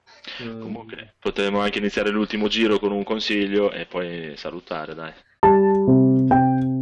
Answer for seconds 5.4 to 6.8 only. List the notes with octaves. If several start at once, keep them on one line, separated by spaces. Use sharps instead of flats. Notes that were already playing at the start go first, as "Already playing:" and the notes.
G3 A5
C3
C3 G5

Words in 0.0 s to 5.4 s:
Mm, Comunque, potremmo anche iniziare l'ultimo giro con un consiglio e poi salutare, dai.